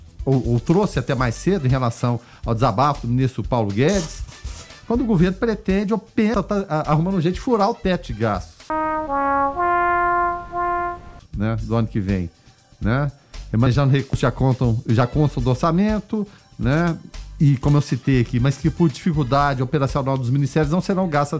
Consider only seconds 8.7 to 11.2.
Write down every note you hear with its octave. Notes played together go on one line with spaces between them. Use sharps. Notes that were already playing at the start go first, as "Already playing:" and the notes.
Already playing: D#4
C#4
F4
F4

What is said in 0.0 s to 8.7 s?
ou, ou, trouxe até mais cedo em relação ao desabafo do ministro Paulo Guedes, quando o governo pretende ou pensa, tá, arrumando um jeito de furar o teto de gastos